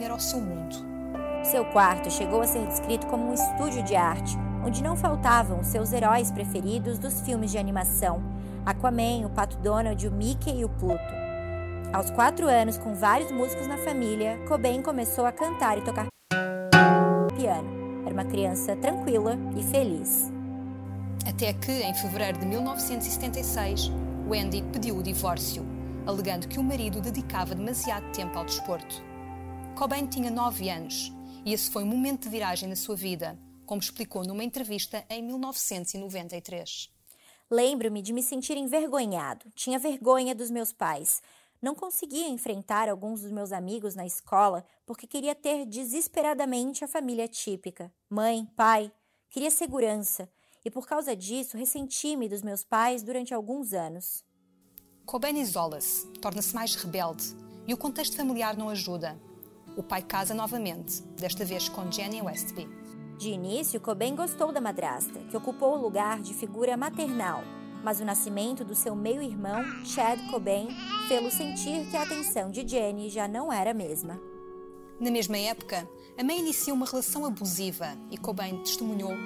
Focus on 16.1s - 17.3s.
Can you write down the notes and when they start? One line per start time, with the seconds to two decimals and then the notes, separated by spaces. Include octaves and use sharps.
16.31 F#3
16.72 F3 F#3 F#4 G#4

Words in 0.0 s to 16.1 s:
era o seu mundo. Seu quarto chegou a ser descrito como um estúdio de arte, onde não faltavam seus heróis preferidos dos filmes de animação: Aquaman, o Pato Donald, o Mickey e o Pluto. Aos quatro anos, com vários músicos na família, Cobain começou a cantar e tocar